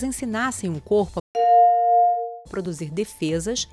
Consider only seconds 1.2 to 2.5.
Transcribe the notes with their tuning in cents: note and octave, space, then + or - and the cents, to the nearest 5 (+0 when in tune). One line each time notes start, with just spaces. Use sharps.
A#4 -15 F5 +20